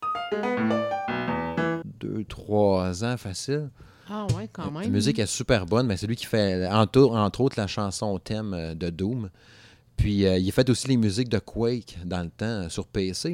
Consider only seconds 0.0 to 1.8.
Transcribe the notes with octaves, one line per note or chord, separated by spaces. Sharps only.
D#6
F5
G#3
B3
A2
D5
G5
B1
E2
E3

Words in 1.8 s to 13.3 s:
2-3 ans facile. Ah, ouais, quand La même. musique est super bonne, mais c'est lui qui fait, entre, entre autres, la chanson thème euh, de Doom. Puis euh, il a fait aussi les musiques de Quake dans le temps sur PC.